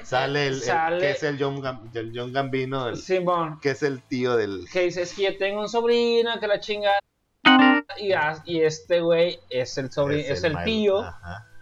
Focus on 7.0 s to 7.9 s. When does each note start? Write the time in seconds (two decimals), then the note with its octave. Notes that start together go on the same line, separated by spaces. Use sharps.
7.46 C4 D#4 F#5
7.59 D4 A#4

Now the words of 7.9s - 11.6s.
Y, y este güey es el sobrino. Es, el, tío Ajá.